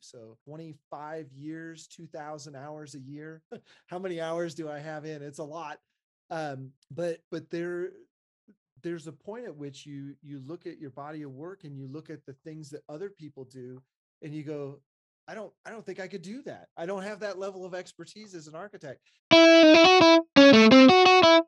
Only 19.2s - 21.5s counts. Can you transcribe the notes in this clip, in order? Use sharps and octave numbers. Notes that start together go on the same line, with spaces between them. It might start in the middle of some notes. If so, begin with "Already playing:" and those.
E4
D#4
E4
F#4
E4
C#4
A3
C4
F#4
F#4
E4